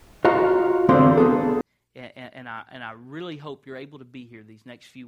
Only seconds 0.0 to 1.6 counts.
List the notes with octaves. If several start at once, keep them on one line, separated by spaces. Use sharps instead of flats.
F4 F#4 D#5 F5 A#5
E2 D3 A#3 C4 F5 C6
B3 G#4 A4